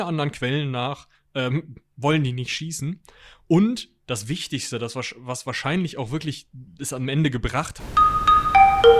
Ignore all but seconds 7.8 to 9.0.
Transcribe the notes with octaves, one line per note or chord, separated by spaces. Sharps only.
D#6
D#6
G5
A#4